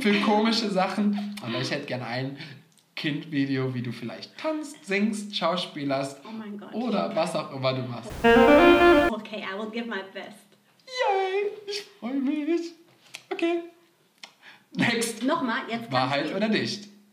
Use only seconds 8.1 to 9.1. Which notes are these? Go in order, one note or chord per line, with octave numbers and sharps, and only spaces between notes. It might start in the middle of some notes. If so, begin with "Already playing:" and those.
A#3
C4
D4
F4
F4
D4